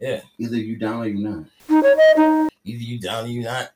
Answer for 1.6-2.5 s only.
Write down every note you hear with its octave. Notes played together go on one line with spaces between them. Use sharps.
D#4
C#5
D#5
D#4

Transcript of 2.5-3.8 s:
Either you down or you not.